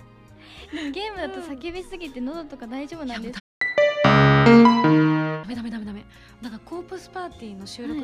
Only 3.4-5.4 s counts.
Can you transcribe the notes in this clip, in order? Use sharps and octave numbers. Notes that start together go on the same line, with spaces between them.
B6
D5
C#2
A#3
B5
D#3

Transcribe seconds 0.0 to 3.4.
ゲームだと叫びすぎて喉とか大丈夫いなんですか？